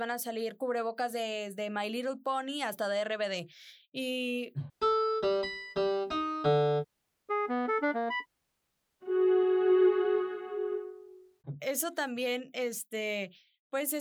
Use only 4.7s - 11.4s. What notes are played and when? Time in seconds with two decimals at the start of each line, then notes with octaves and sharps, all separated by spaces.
4.82 A4
5.23 G3
5.43 B5
5.76 G3
6.10 D#4
6.44 D3
7.30 G#4
7.49 B3
7.68 A4
7.82 D4
7.94 A#3
8.10 B5
9.05 F#4 G#4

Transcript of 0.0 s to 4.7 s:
van a salir cubrebocas desde My Little Pony hasta de RBD. Y